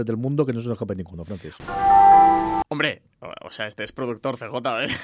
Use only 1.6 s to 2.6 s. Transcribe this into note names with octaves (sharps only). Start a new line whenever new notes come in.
G2 F4
G4
G3 A4
G4
E3 E4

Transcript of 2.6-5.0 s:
Hombre, o sea, este es productor CJ, ¿eh?